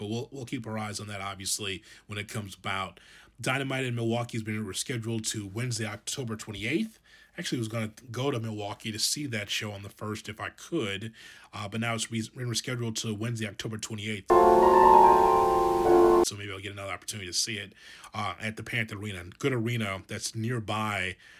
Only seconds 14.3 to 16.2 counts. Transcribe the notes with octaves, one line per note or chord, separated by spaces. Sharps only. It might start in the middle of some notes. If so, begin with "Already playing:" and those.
Already playing: F#3 A3 C4 F4 A5
A#5
A5
A#5
G#5
G5
A3 C#4 F4 F#5
C6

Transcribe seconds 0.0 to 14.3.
But we'll we'll keep our eyes on that obviously when it comes about. Dynamite in Milwaukee has been rescheduled to Wednesday, October 28th actually was going to go to Milwaukee to see that show on the first if I could, uh, but now it's re- rescheduled to Wednesday, October 28th.